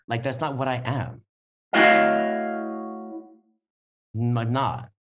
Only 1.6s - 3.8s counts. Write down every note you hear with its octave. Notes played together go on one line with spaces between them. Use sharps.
A3 E4 F#4 C#5 D#5 F5